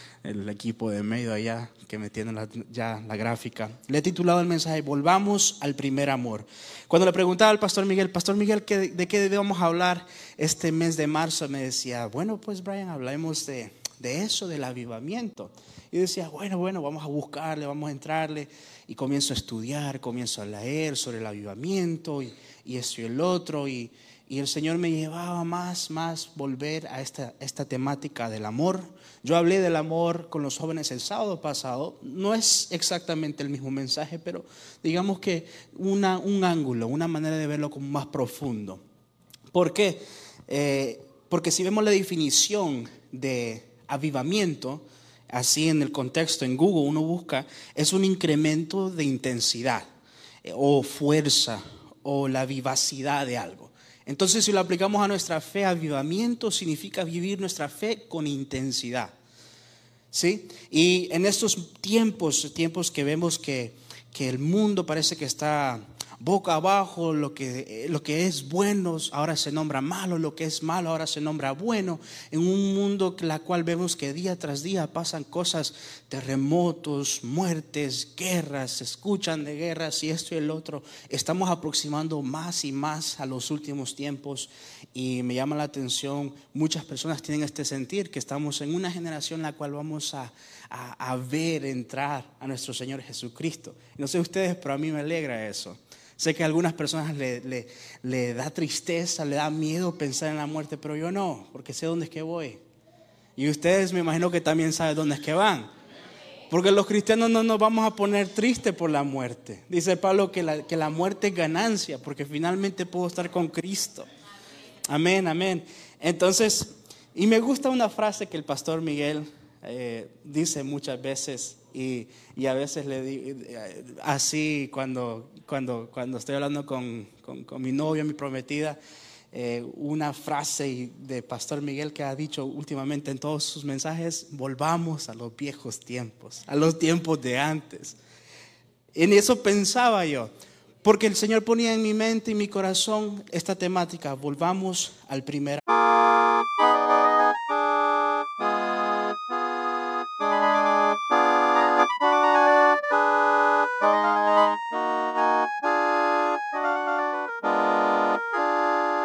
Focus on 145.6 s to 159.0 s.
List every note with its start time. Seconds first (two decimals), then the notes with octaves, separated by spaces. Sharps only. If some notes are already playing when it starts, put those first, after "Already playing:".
145.68 A#3 F4 G#4 D6
146.58 B3 D#4 G#4 B5
146.74 D5
146.89 D5
147.04 D#5
147.19 G#5
147.34 A#5
147.49 D4 G#4 D6
148.39 G#3 B3 F4 G#4 D#6
149.30 B3 F4 G#4
150.20 G#3 D4 G#4 D6
150.31 B5
150.42 B5
150.54 D6
150.65 D6
151.10 B3 D4 F4 G#4
151.55 A#5
151.79 D6
151.89 B5
152.00 D4 F#4 B5
152.12 D6
152.23 A#5
152.34 G#5
152.46 D5
152.83 D5
152.91 D4 G#4 B4
153.81 G#3 D#4 G#4 D5
153.93 D#5
154.03 F5
154.15 G#5
154.26 A#5
154.36 B5
154.47 A#5
154.72 A#3 D#4 F#4
155.17 G#5
155.63 D4 F4 G#4 G#5
156.53 D4 F#4 D#5
156.64 F5
156.75 F#5
156.87 F5
156.98 D5
157.12 B4
157.27 A#4
157.43 G#3 B3 D4 F4 A#4
158.33 D4 F4 G#4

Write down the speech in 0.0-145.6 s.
el equipo de medio allá que me tiene ya la gráfica. Le he titulado el mensaje Volvamos al primer amor. Cuando le preguntaba al pastor Miguel, Pastor Miguel, ¿de qué debemos hablar este mes de marzo? Me decía, bueno, pues Brian, hablemos de, de eso, del avivamiento. Y decía, bueno, bueno, vamos a buscarle, vamos a entrarle. Y comienzo a estudiar, comienzo a leer sobre el avivamiento y, y esto y el otro. Y, y el Señor me llevaba más, más volver a esta, esta temática del amor. Yo hablé del amor con los jóvenes el sábado pasado. No es exactamente el mismo mensaje, pero digamos que una, un ángulo, una manera de verlo como más profundo. ¿Por qué? Eh, porque si vemos la definición de avivamiento, así en el contexto, en Google uno busca, es un incremento de intensidad eh, o fuerza o la vivacidad de algo. Entonces, si lo aplicamos a nuestra fe, avivamiento significa vivir nuestra fe con intensidad. ¿Sí? Y en estos tiempos, tiempos que vemos que, que el mundo parece que está boca abajo, lo que, lo que es bueno ahora se nombra malo, lo que es malo ahora se nombra bueno, en un mundo en la cual vemos que día tras día pasan cosas, terremotos, muertes, guerras, se escuchan de guerras y esto y el otro. Estamos aproximando más y más a los últimos tiempos y me llama la atención, muchas personas tienen este sentir que estamos en una generación en la cual vamos a, a, a ver entrar a nuestro Señor Jesucristo. No sé ustedes, pero a mí me alegra eso. Sé que a algunas personas le, le, da tristeza, le da miedo pensar en la muerte, pero yo no, porque sé dónde es que voy. Y ustedes me imagino que también saben dónde es que van. Porque los cristianos no nos vamos a poner tristes por la muerte. Dice Pablo que la, que la muerte es ganancia, porque finalmente puedo estar con Cristo. Amén, amén. Entonces, y me gusta una frase que el pastor Miguel eh, dice muchas veces y, y, a veces le digo eh, así cuando, cuando, cuando estoy hablando con, con, mi novia, mi prometida, eh, una frase de Pastor Miguel que ha dicho últimamente en todos sus mensajes, volvamos a los viejos tiempos, a los tiempos de antes. En eso pensaba yo, porque el Señor ponía en mi mente y mi corazón esta temática, volvamos al primer